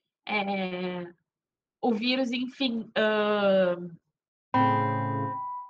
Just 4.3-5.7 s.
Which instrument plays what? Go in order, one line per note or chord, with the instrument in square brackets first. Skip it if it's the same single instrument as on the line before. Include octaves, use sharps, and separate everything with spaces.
[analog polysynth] A2 C#3 [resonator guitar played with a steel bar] C4 [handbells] B5